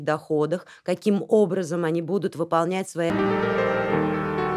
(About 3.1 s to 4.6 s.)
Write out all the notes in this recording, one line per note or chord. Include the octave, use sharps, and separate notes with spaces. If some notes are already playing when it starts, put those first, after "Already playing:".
Already playing: A#1 A2 G3 D#4
G4
A4
A#4
C5
A#4
D#2 D#3 G3 A4
A4
F#4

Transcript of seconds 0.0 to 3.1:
доходах, каким образом они будут выполнять свои